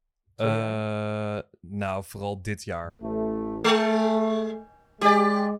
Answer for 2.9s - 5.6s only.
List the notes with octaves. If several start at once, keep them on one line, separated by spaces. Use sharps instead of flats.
A1 A3
G#3 A3
G#3 G4 D5